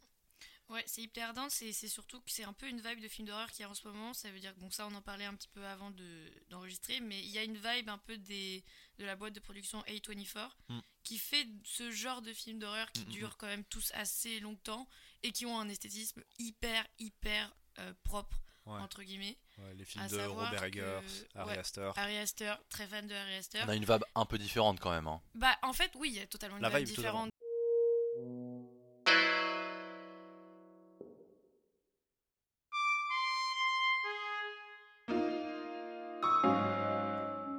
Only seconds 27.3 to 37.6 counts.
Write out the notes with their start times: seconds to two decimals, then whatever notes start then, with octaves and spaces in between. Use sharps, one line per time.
27.43 A#4
28.14 B2
29.06 F#3 E4 B4 C5 D5 D#5
32.73 D6
33.11 C6
33.55 C6
34.05 G#4
35.08 A#3 D#4 F4
36.23 C#6 D#6 E6
36.43 G#2 F#3 C#4 F5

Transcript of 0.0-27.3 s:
Ouais, c'est hyper dense et c'est surtout que c'est un peu une vibe de film d'horreur qu'il y a en ce moment. Ça veut dire que, bon, ça on en parlait un petit peu avant de- d'enregistrer, mais il y a une vibe un peu des, de la boîte de production A24 Mm. qui fait ce genre de film d'horreur qui Mm, mm, durent quand même tous assez longtemps et qui ont un esthétisme hyper, hyper euh, propre, Ouais. entre guillemets. les films À de Robert Eggers, que- Ari ouais. Aster. Harry Astor, très fan de Harry Astor. On a une vibe un peu différente quand même. hein. Bah, en fait, oui, il y a totalement une La vibe vibe, différente.